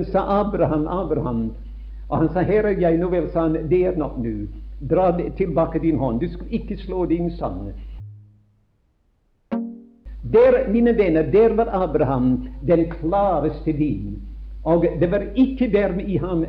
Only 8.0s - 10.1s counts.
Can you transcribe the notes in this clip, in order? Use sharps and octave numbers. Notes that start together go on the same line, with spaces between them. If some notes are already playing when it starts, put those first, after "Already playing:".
Already playing: G#2
G3 A#3 C#4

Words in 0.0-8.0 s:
sa Abraham, Abraham. Og han sa, Herre, jeg nå vel, sa han, det er nok nå. Dra tilbake din hånd. Du skal ikke slå din sønn.